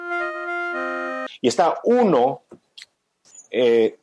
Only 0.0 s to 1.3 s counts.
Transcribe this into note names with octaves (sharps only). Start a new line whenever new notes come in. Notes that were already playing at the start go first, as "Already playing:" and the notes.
Already playing: F4
F5
D#5
F4
F5
C4 D#5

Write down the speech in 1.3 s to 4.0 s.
Y está uno eh,